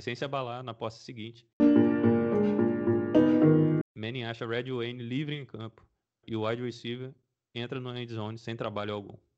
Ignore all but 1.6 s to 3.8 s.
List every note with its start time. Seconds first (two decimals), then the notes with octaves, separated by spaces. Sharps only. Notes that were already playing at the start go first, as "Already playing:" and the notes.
Already playing: A#3 D4
1.75 A#2
2.03 A#2
2.32 G#3
2.58 A#2
2.87 A#2
3.15 B3 D#4
3.42 D#3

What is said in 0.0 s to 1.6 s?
sem se abalar, na posse seguinte,